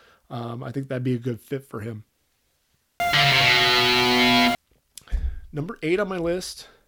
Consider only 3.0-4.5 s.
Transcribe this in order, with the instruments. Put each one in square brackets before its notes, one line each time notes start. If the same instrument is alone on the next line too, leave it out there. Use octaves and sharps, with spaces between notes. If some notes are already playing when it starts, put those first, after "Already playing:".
Already playing: [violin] F5
[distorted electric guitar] D3
C#3
C3
B2
[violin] F5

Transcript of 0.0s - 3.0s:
Um, I think that'd be a good fit for him.